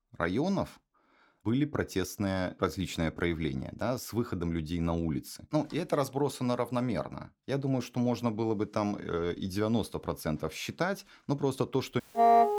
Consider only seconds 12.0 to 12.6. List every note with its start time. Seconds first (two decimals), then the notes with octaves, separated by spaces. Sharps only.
12.17 A#3 G#4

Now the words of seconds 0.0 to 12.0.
районов были протестные различные проявления, да, с выходом людей на улицы. Ну, и это разбросано равномерно. Я думаю, что можно было бы там э, и 90% считать, но просто то, что